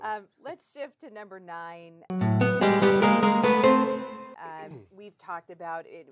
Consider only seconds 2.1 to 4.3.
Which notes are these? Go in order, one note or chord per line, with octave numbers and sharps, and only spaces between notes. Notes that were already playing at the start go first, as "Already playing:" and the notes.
Already playing: F#3 F#4
A2
B3
G3 G#3 G4
G3 B3 G4
G#3 A#3 A#4
G#3 A#3 A#4
A3 B3 B4
A3 C4 C5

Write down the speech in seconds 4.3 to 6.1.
Um, we've talked about it.